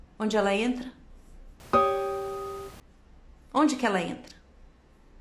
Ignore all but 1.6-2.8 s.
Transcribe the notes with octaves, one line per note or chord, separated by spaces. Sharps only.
G4 C#5 D#6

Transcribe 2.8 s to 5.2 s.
Onde que ela entra?